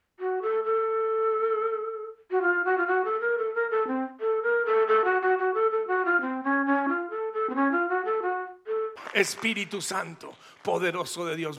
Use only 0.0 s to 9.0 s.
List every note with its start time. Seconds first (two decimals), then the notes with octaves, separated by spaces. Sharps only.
0.20 F#4
0.42 A4
0.64 A4
2.31 F#4
2.42 F4
2.65 F#4
2.78 F4
2.87 F#4
3.05 A4
3.21 A#4
3.38 A4
3.55 A#4
3.71 A4
3.87 C4
4.20 A4
4.43 A#4
4.66 A4
4.88 A4
5.05 F#4
5.22 F#4
5.39 F#4
5.54 A4
5.71 A4
5.88 F#4
6.05 F4
6.21 C4
6.44 C#4
6.66 C#4
6.88 F4
7.10 A4
7.33 A4
7.50 C4
7.55 C#4
7.72 F4
7.89 F#4
8.05 A4
8.22 F#4
8.67 A4